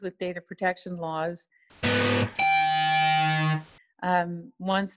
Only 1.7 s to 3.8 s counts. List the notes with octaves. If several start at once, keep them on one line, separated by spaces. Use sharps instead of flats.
G#2 B3
D#3 G5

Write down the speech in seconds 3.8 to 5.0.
um, once